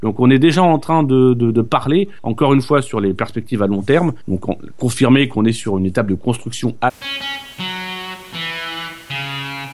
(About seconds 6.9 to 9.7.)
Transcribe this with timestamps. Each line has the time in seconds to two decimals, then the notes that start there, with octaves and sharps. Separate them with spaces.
7.02 C#4
7.21 C#4
7.59 F#3
8.35 E3
9.10 C#3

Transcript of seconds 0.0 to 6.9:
Donc on est déjà en train de, de, de parler, encore une fois, sur les perspectives à long terme, donc on- confirmer qu'on est sur une étape de construction à